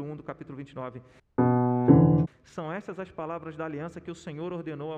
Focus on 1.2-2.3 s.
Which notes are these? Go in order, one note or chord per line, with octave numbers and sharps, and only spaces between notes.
B2
F1 D3 E3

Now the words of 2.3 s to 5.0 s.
são essas as palavras da aliança que o Senhor ordenou a